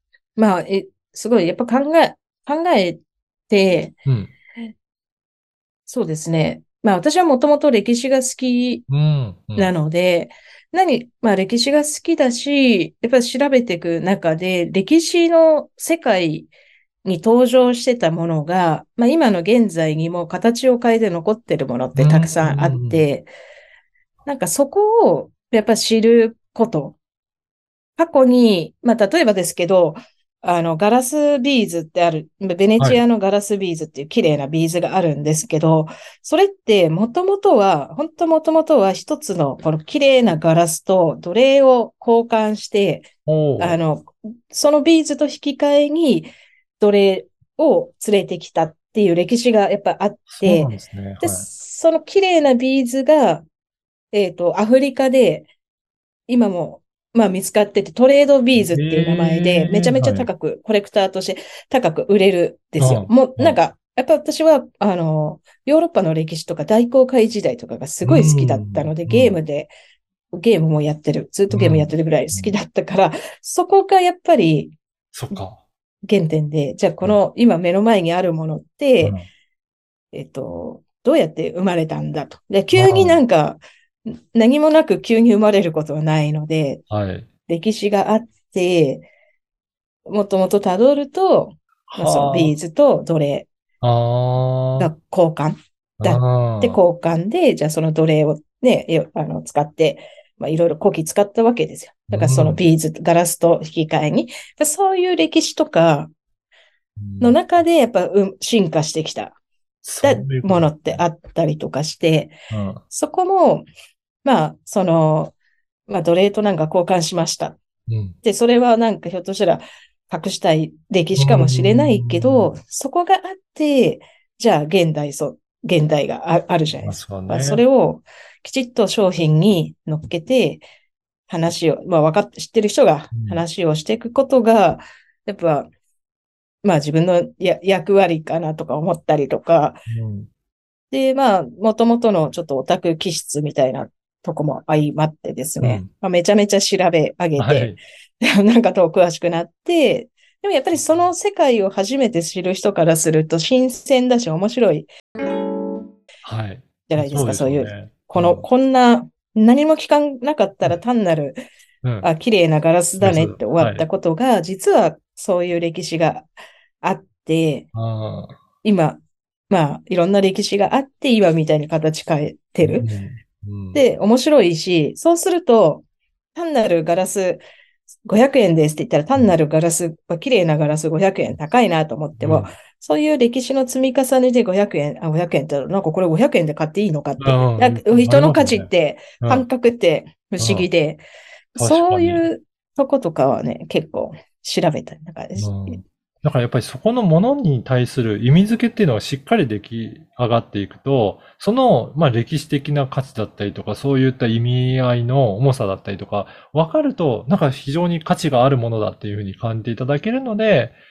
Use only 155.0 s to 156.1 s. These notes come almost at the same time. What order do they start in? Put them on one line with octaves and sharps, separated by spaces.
A3 C#4 G3 E4 A4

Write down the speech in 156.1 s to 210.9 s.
はい。じゃないですか、そういう。ねこの、こんな、何も聞かなかったら単なる、うん。あ、綺麗なガラスだねって終わったことが、実はそういう歴史があって、あ今、まあ、いろんな歴史があって、今みたいに形変えてる。うん、で、面白いし、そうすると、単なるガラス 500円ですって言ったら、単なるガラス、綺麗なガラス500円高いなと思っても、うん。そういう歴史の積み重ねで500円、あ、500円って、なんかこれ500円で買っていいのかって。うん。人の価値って、うん。感覚って不思議で、そういうとことかはね、結構調べたりなんかだからやっぱりそこのものに対する意味付けっていうのがしっかり出来上がっていくと、その、まあ歴史的な価値だったりとか、そういった意味合いの重さだったりとか、分かると、なんか非常に価値があるものだっていうふうに感じていただけるので、